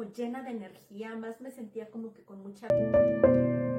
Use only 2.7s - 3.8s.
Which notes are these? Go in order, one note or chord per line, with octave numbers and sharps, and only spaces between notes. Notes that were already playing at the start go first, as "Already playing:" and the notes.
Already playing: B2 D5
A3
D5
B2 C5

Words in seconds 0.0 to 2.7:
llena de energía, más me sentía como que con mucha